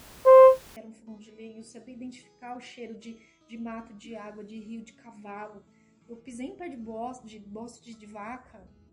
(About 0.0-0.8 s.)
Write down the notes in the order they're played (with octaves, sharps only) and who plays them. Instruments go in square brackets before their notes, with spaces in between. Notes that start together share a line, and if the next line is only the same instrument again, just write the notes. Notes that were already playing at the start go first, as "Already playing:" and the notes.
[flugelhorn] C5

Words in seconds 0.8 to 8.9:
era um fogão de lenha, eu sabia identificar o cheiro de, de mato, de água, de rio, de cavalo. Eu pisei em pé de bosta, de, bosta de, de vaca.